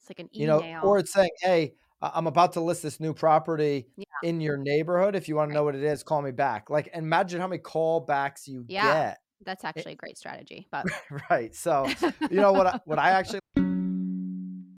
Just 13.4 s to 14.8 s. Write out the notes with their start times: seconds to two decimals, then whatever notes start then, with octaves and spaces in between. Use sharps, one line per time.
13.57 F#3 C#4